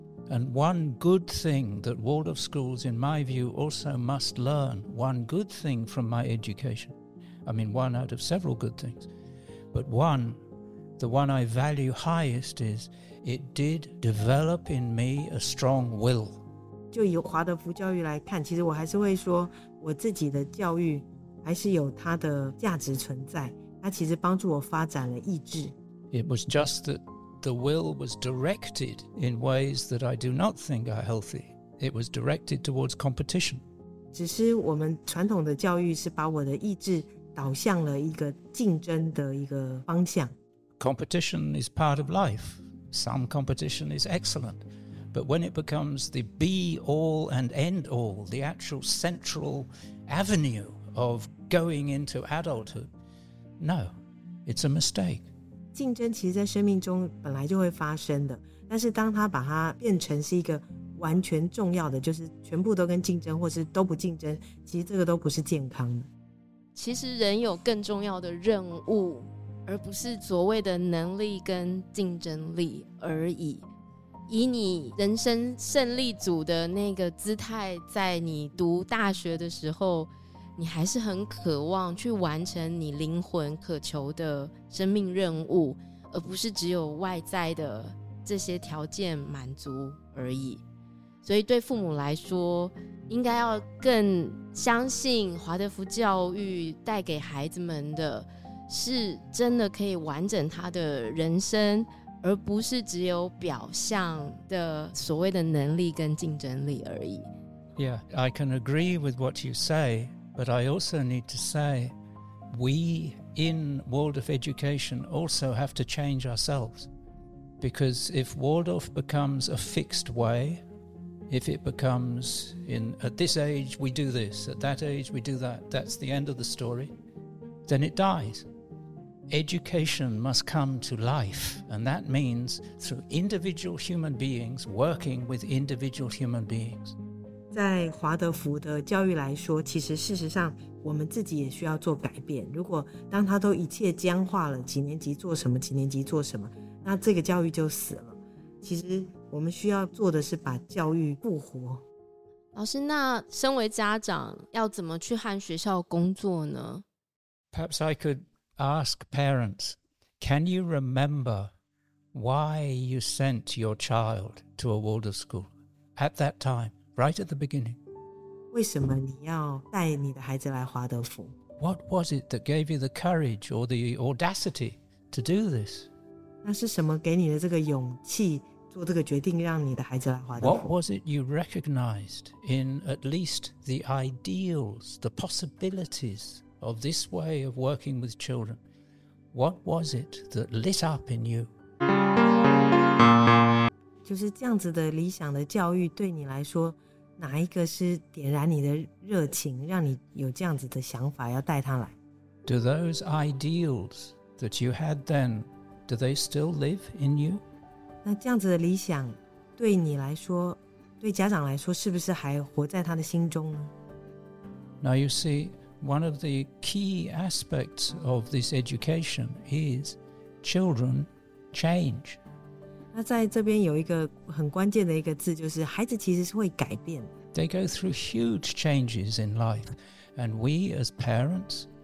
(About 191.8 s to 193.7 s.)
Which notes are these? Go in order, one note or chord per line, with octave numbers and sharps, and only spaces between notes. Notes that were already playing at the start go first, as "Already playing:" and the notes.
Already playing: C#3 F4
G3
A#3
C#3
F4
A#2
A#2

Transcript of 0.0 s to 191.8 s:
And one good thing that Waldorf schools, in my view, also must learn, one good thing from my education, I mean, one out of several good things, but one, the one I value highest is it did develop in me a strong will. 就以华德福教育来看，其实我还是会说，我自己的教育还是有它的价值存在。它其实帮助我发展了意志。It was just that the will was directed in ways that I do not think are healthy. It was directed towards competition. 只是我们传统的教育是把我的意志导向了一个竞争的一个方向。Competition is part of life. Some competition is excellent. But when it becomes the be all and end all, the actual central avenue of going into adulthood, no, it's a mistake. 竞争其实，在生命中本来就会发生的，但是当他把它变成是一个完全重要的，就是全部都跟竞争，或是都不竞争，其实这个都不是健康的。其实人有更重要的任务，而不是所谓的能力跟竞争力而已。以你人生胜利组的那个姿态，在你读大学的时候。你还是很渴望去完成你灵魂渴求的生命任务，而不是只有外在的这些条件满足而已。所以，对父母来说，应该要更相信华德福教育带给孩子们的是真的可以完整他的人生，而不是只有表象的所谓的能力跟竞争力而已。Yeah, I can agree with what you say. But I also need to say, we in Waldorf education also have to change ourselves. Because if Waldorf becomes a fixed way, if it becomes in at this age we do this, at that age we do that, that's the end of the story, then it dies. Education must come to life, and that means through individual human beings working with individual human beings. 在华德福的教育来说，其实事实上我们自己也需要做改变。如果当他都一切僵化了，几年级做什么，几年级做什么，那这个教育就死了。其实我们需要做的是把教育复活。老师，那身为家长要怎么去和学校工作呢？Perhaps I could ask parents, can you remember why you sent your child to a Waldorf school at that time? right at the beginning. 为什么你要带你的孩子来华德福？What was it that gave you the courage or the audacity to do this? 那是什么给你的这个勇气做这个决定，让你的孩子来华德福 What was it you recognized in at least the ideals, the possibilities of this way of working with children? What was it that lit up in you?